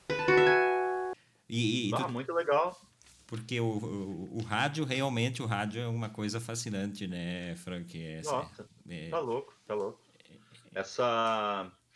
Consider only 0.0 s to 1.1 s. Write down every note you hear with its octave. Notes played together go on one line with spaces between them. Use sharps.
B4
A5
F#4
E5
G#5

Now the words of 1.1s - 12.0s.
E, e Ah, tu- muito legal. porque o, o, o rádio, realmente, o rádio é uma coisa fascinante, né, Frank? É, Nossa, é- Tá louco, tá louco. Essa